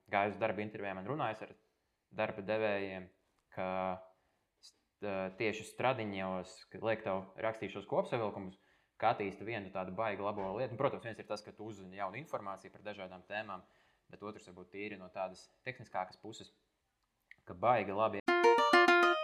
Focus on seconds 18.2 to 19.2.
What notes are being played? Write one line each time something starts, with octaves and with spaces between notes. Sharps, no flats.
F4
A#4
D5
F4
F4
D#5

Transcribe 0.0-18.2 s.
gājis uz darba intervijām un runājis ar darba devējiem, ka st- tieši stradiņos, kad liek tev rakstīt šos kopsavilkumus, kā attīsta vienu tādu baigi labo lietu. Un, protams, viens ir tas, ka tu uzzini jaunu informāciju par dažādām tēmām, bet otrs varbūt tīri no tādas tehniskākas puses, ka baigi labi